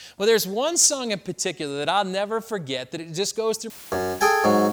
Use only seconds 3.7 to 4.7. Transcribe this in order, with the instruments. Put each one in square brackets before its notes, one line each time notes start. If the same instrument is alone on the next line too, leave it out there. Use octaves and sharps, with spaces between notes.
[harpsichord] F#2
G#4 A4 G5 G#5
G#2 F#3